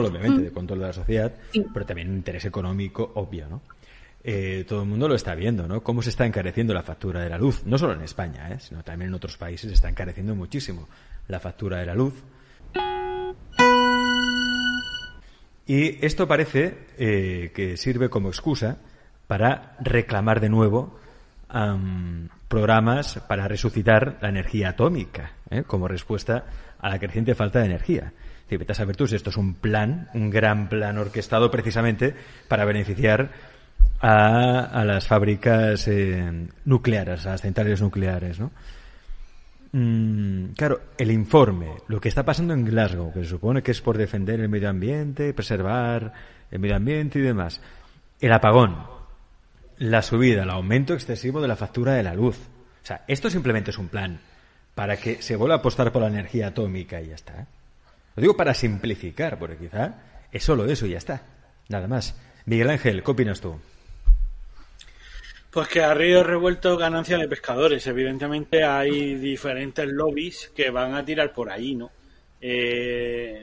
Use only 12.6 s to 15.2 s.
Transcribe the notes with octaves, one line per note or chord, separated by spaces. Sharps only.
F#4 G#5
B3 B4 F#6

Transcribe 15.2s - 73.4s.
Y esto parece eh, que sirve como excusa para reclamar de nuevo programas para resucitar la energía atómica, ¿eh? como respuesta a la creciente falta de energía. A saber tú si esto es un plan, un gran plan orquestado precisamente para beneficiar a, las fábricas eh, nucleares, a las centrales nucleares, ¿no? Mm, claro, el informe, lo que está pasando en Glasgow, que se supone que es por defender el medio ambiente, preservar el medio ambiente y demás. El apagón, la subida, el aumento excesivo de la factura de la luz. O sea, esto simplemente es un plan para que se vuelva a apostar por la energía atómica y ya está. Lo digo para simplificar, porque quizá es solo eso y ya está. Nada más. Miguel Ángel, ¿qué opinas tú? Pues que a río revuelto ganancia de pescadores. Evidentemente hay diferentes lobbies que van a tirar por ahí, ¿no? Eh,